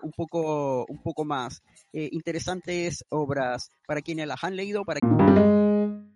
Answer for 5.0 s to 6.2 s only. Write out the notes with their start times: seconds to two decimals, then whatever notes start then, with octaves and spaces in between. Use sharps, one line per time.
5.02 A#2
5.11 D#3
5.19 G2
5.28 G3
5.36 G#3